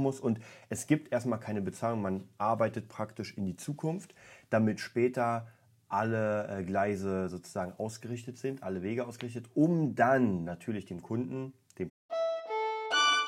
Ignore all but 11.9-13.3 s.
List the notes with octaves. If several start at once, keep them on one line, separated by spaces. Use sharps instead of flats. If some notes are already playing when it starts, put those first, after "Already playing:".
E5
A4
D6 F#6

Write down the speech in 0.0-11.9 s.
muss. Und es gibt erstmal keine Bezahlung. Man arbeitet praktisch in die Zukunft, damit später alle äh, Gleise sozusagen ausgerichtet sind, alle Wege ausgerichtet, um dann natürlich dem Kunden, dem